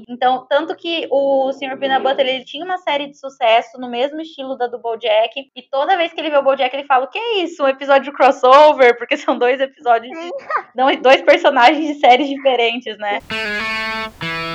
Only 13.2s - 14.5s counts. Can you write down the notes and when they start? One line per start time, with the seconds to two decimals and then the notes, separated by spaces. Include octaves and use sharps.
13.31 A3
13.45 G#3
13.60 A3
14.22 E3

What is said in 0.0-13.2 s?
Então, tanto que o Sr. Peanut Butter, ele tinha uma série de sucesso no mesmo estilo da do BoJack. E toda vez que ele vê o BoJack, ele fala, o que é isso? Um episódio crossover? Porque são dois episódios, de... não, dois personagens de séries diferentes, né?